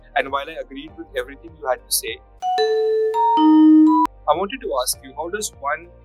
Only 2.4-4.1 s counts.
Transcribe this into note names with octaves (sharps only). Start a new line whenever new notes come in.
F#5
A4
A#5
D#4
B5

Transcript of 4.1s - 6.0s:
I wanted to ask you, how does one